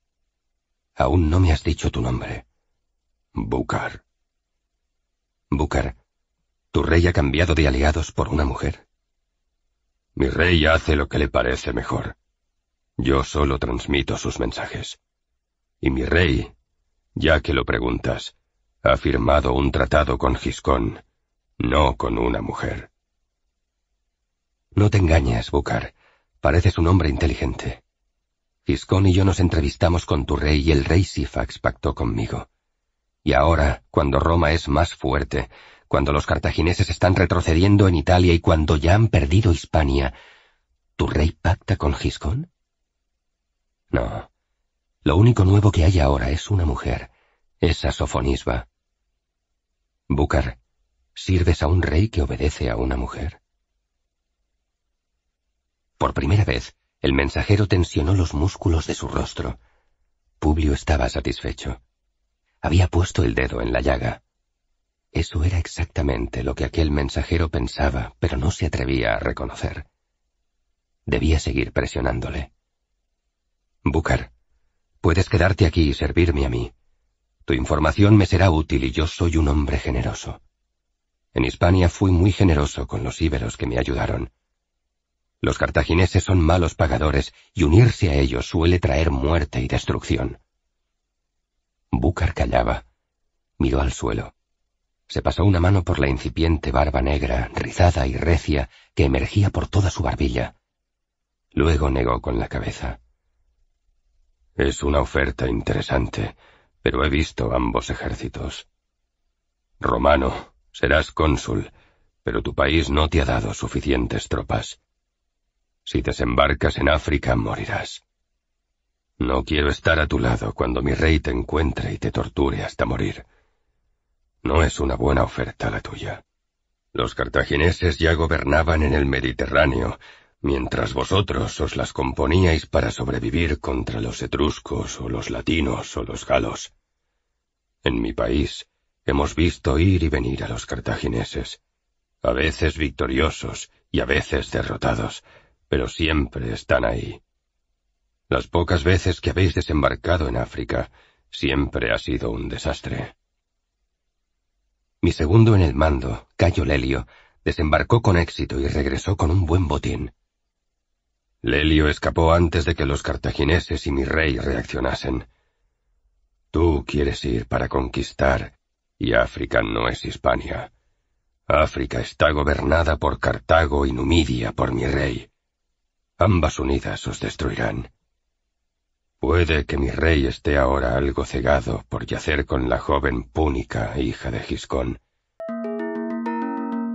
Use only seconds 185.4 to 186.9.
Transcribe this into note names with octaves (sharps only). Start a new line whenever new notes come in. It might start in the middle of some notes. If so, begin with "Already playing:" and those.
Already playing: E5
A#3
G#4
E4
A#3
A#3
E4 A#4 A#5
C#4
A#3
A#3